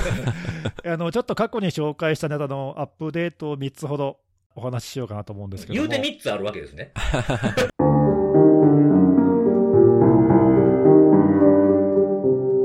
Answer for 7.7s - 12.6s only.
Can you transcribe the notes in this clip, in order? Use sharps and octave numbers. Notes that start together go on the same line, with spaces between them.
D2
G3
D#3
D3
F#2
A#3
G3
A#2
C2
C2
G3
D#3
G2
D4
G3
G3
C3